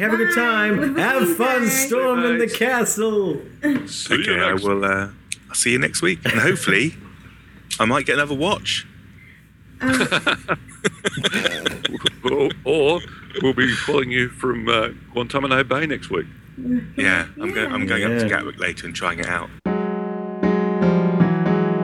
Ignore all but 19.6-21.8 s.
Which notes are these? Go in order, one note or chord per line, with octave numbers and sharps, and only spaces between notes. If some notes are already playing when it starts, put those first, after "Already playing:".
F#3 G#3
F#3 G#3
F3 G3
E3 F#3
F#3 G#3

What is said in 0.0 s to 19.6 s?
Have a good time. Have fun storming the castle. okay, I will. Uh, I'll see you next week, and hopefully, I might get another watch. or, or we'll be calling you from uh, Guantanamo Bay next week. Yeah, I'm going. I'm going up to Gatwick later and trying it out.